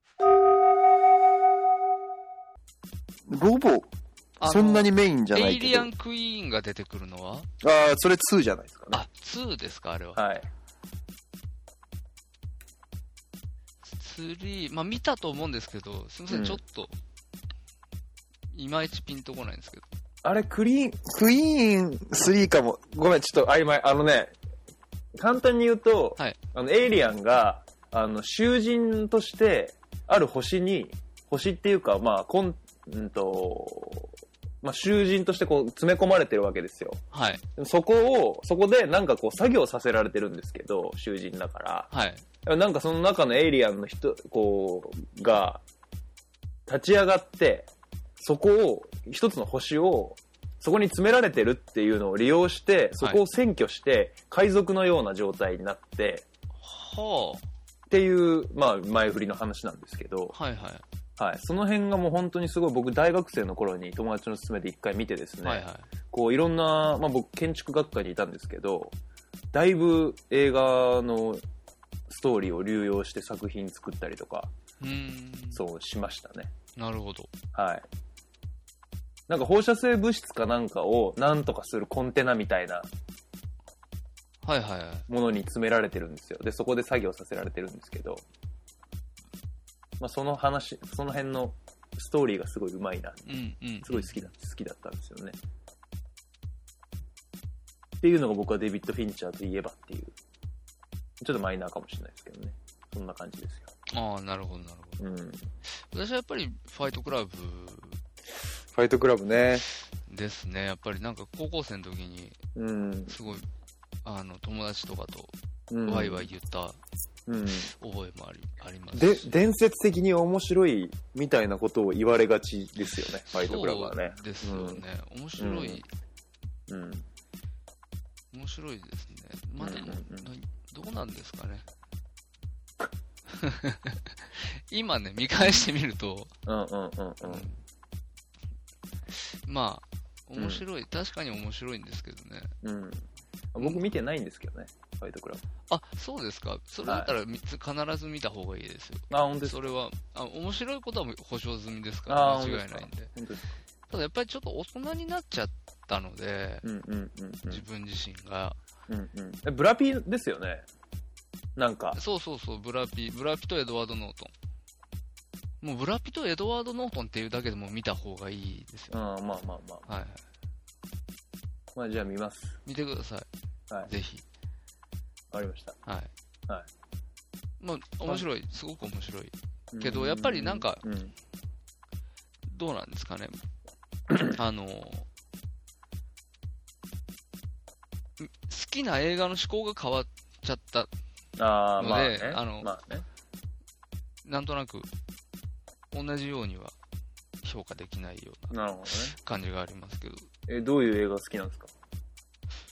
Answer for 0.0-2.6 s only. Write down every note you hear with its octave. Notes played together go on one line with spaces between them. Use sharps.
G4 F5 F#5 D#6